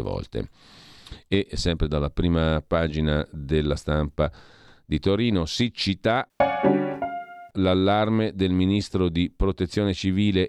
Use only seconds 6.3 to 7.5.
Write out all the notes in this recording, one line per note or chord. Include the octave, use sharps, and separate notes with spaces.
C#5 D5 F5 F#5 G#5
D3 G3 C#4 D4 F#4 G4
F5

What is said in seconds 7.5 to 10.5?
l'allarme del ministro di Protezione Civile